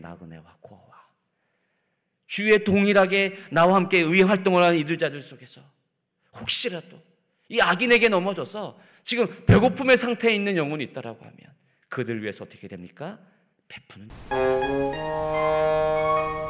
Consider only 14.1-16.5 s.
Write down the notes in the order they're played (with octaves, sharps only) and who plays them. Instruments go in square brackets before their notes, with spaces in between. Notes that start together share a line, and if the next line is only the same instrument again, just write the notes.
[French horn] C3 [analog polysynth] G#5
[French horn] C#3 [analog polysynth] G#5
[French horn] D#3 [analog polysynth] A#5
[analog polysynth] C6
C#6
D#5